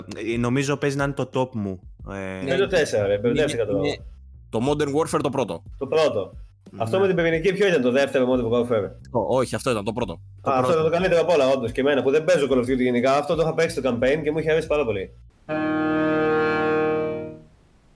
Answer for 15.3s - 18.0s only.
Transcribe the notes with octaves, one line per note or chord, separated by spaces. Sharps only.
G2 A#2 D#3